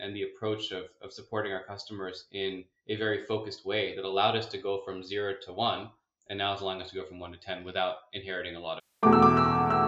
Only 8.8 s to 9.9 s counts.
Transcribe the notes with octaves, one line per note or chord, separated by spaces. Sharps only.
E2 B2 A3 D6
E6
D6
E6
E6